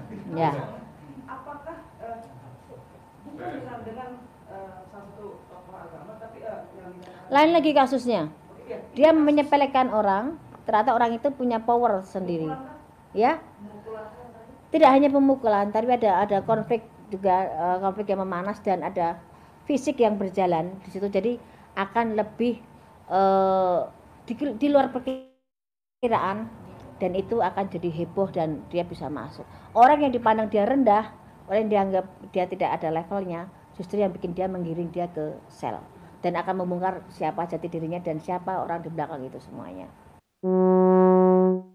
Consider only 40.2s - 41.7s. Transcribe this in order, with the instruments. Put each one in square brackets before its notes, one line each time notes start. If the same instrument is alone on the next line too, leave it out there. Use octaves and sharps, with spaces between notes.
[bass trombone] F#3